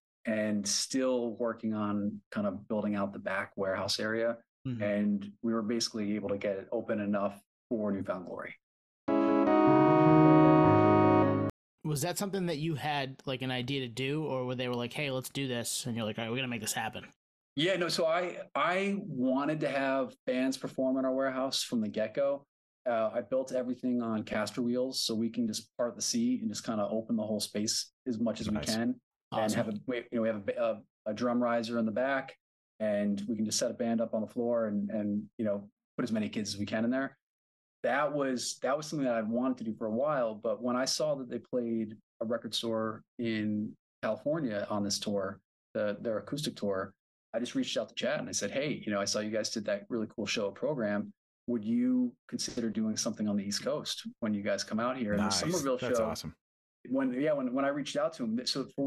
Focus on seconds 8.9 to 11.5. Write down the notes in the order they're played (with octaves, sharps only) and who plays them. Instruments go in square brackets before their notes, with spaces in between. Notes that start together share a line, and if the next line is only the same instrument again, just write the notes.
[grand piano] G#3 [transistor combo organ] C#4 E4
[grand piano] G#3
[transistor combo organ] D#4 F#4 [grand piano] E4
[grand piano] C#3
D#3
D#2
C#4
C#4
G#2
G#3
C#4
C#4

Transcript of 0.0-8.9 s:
and still working on kind of building out the back warehouse area. Mhm. And we were basically able to get it open enough for New Found Glory.